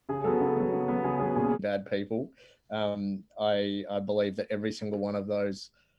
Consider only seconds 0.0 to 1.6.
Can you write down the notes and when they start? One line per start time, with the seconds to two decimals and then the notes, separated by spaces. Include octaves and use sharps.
0.09 C#3 G#4
0.24 F#3 B3 A4
0.41 C#3
0.57 F#3 B3
0.72 C#3
0.88 F#3 B3
1.04 C#3 G#4
1.20 F#3 B3 G#4
1.36 A#2 G#4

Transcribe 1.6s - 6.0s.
bad people. Um, I, I believe that every single one of those